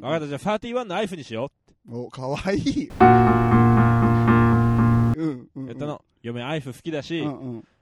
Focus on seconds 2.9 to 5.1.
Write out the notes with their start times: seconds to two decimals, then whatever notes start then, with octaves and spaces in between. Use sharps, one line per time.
3.00 A#2 F#4
3.27 A#2
3.51 A#2
3.77 A#2
4.02 A#2
4.28 A#2
4.53 A#2
4.78 A#2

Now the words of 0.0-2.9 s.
わかった、じゃあ31のアイフにしよ お、かわいい。